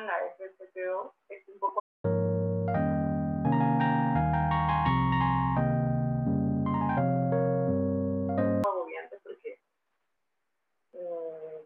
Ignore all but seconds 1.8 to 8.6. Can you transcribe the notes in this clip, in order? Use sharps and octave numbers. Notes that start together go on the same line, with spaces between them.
G#2 F3 A#3 A#4 C#5
F5
F2 D#3 G3 A#3 C#4 D#5 G5
C3 D#3 A#3 C#4 G#5
A#5
F5 G#5
G5 A#5
D#2 D#3 G3 F5 G#5
G5 A#5
A#5 C#6
G#5 C6
C2 C3 F3 C4 A#5 C#6
A#5
G#5 C6
C#2 C3 D#3 A#3 D#5 G5
F2 C#3 G3 A#3 C#4
C6
A#5
G#5
G5
C3 F3 C4 C#5 F5
A#4 C#5
G2 G3 C4
F5
G#2 G3 A#3 C#4 C5 D#5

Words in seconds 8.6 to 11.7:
agobiante porque mm,